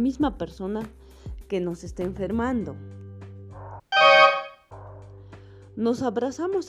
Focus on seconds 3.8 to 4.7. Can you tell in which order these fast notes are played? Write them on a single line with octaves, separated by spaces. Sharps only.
G5 D#5 C#5